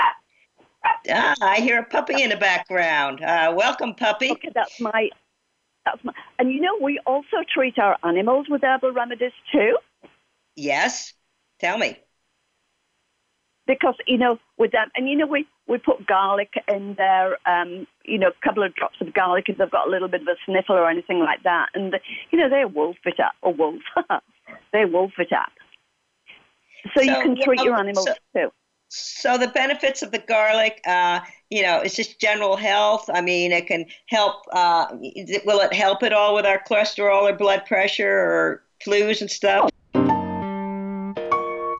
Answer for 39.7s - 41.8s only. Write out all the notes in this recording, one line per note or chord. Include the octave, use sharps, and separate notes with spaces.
F#2 C3 A#3 C4 D4 D#4
A5
G3
F4 A#4 D#5
C#6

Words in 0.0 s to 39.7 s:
Ah, I hear a puppy in the background. Uh, welcome, puppy. Okay, that's my. That's my. And you know, we also treat our animals with herbal remedies too. Yes. Tell me. Because you know, with them, and you know, we we put garlic in there. Um, you know, a couple of drops of garlic if they've got a little bit of a sniffle or anything like that, and you know, they wolf it up or wolf. they wolf it up. So, so you can treat your animals so, too. So the benefits of the garlic, uh, you know, it's just general health. I mean, it can help. Uh, will it help at all with our cholesterol or blood pressure or flus and stuff